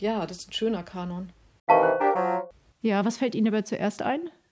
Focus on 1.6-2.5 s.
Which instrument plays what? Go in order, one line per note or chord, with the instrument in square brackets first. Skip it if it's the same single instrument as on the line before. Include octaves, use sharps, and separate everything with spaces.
[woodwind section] C3 D#3 E3 [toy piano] F5 A5 C#6
[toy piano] C5
[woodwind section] D4 G4 A#4
F3 F#3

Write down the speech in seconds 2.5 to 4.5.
Ja, was fällt Ihnen dabei zuerst ein?